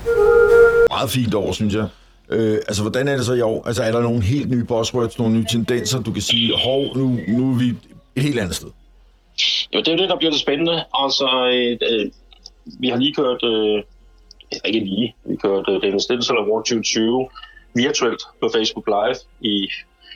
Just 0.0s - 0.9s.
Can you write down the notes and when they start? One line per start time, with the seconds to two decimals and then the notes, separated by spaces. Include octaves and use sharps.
0.06 A#4
0.16 G#4
0.26 A#4
0.48 A#4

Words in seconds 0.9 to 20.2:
meget fint år, synes jeg, Øh, altså, hvordan er det så i år? Altså, er der nogle helt nye buzzwords, nogle nye tendenser, du kan sige, hov, nu, nu er vi et helt andet sted? Jo, det er jo det, der bliver det spændende. Altså, øh, vi har lige kørt, øh, ikke lige, vi har kørt øh, Dennis Digital Award 2020 virtuelt på Facebook Live i